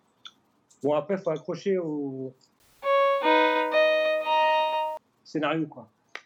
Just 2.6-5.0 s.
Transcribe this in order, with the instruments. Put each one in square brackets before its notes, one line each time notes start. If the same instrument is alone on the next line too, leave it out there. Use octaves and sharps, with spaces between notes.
[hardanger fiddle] C#5
D#4 B4
D#5
D#5 A#5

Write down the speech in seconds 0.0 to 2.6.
Bon, après, il faut accrocher au